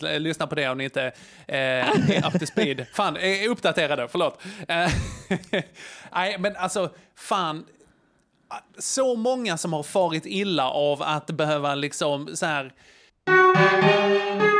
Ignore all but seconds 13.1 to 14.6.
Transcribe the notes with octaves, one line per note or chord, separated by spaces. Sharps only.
F#4
F#3
G3
G#4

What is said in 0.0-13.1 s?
Eh, Lyssna på det om ni inte eh, är up to speed. Fan, är uppdaterade, förlåt. Eh, Nej, men alltså, fan. Så många som har farit illa av att behöva liksom så här